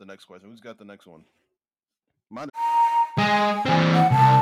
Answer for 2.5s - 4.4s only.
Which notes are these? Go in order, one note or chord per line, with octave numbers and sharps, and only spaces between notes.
A#5
G#3 G#5
E3 C4
F#5
C2 A5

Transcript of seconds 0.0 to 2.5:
next question. Who's got the next one? Mine